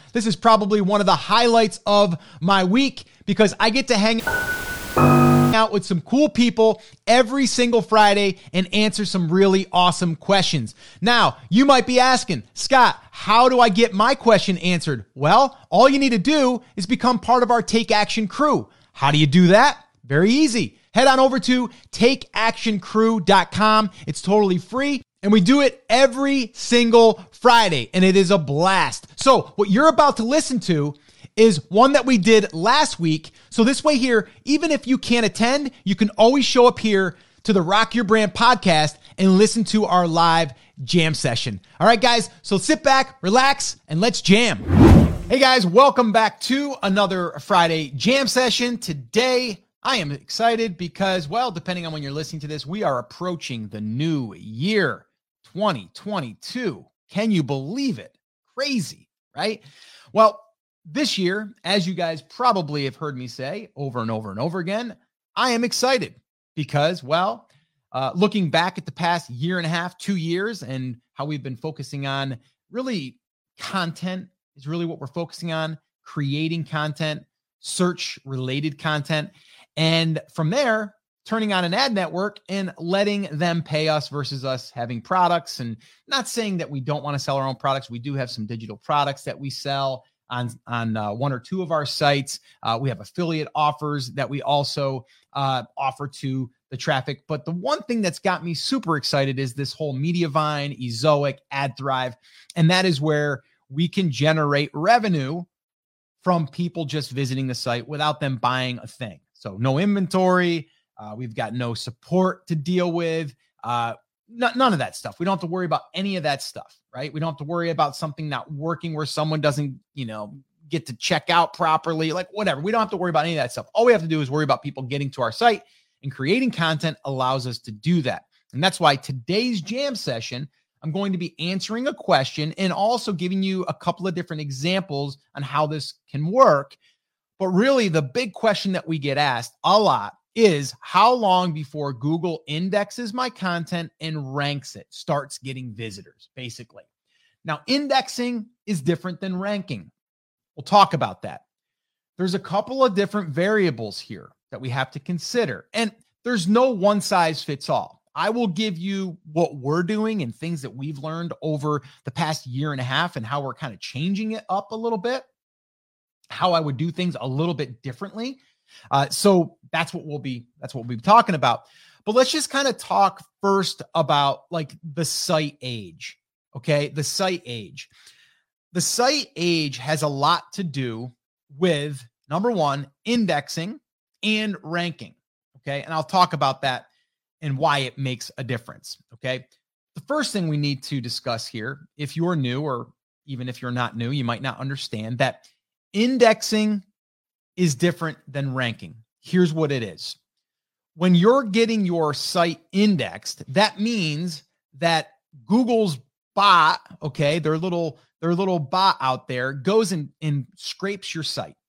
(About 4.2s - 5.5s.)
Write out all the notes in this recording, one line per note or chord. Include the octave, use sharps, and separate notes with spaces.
F#6
G1 D#6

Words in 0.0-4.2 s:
This is probably one of the highlights of my week because I get to hang